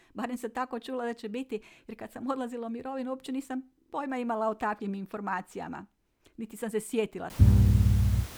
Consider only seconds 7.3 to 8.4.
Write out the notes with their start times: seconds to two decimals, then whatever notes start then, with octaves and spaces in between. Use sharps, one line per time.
7.39 B1 E2 G2 A#2